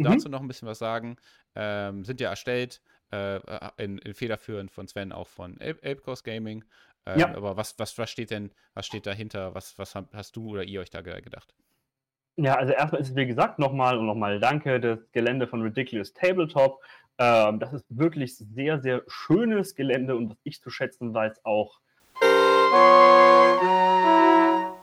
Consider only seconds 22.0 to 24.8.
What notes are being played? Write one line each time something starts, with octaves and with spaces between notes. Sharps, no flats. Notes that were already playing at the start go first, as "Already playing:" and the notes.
G2 A#4 C5 C6
F3 B3 C#5
F#3 A#5
E4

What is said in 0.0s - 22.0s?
dazu noch ein bisschen was sagen. Ähm, sind ja erstellt, äh, in, in, federführend von Sven, auch von Ape Coast Gaming. Ähm, ja. Aber was, was, was steht denn, was steht dahinter? Was, was hast du oder ihr euch da gedacht? Ja, also erstmal ist es, wie gesagt, nochmal und nochmal danke, das Gelände von Ridiculous Tabletop. Ähm, das ist wirklich sehr, sehr schönes Gelände und was ich zu schätzen weiß, auch